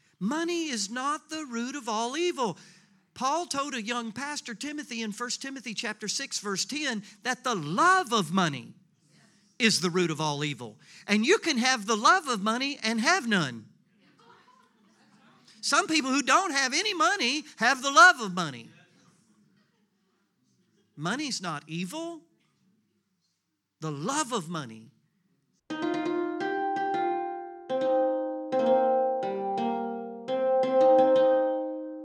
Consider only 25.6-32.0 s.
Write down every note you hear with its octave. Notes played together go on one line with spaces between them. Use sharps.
D#4
F4
F4
F4
G4
G4
F4
C4
D#4
C4
A#3
C4
G3
A#3
C4
C4
D#4
C4
D#4